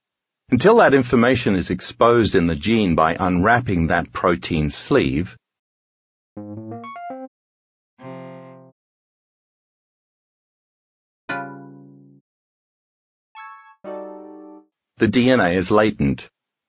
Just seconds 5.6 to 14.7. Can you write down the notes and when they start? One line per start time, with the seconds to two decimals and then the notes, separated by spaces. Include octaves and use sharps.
6.37 G#2
6.57 A2
6.71 A#3
6.84 C#6
6.96 F5
7.10 C4
7.99 C3 F3
11.29 C#3 G3 F4 B4
13.35 A5 C#6 E6 G#6
13.84 G3 D#4 F#4 A4 D5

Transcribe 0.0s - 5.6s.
Until that information is exposed in the gene by unwrapping that protein sleeve,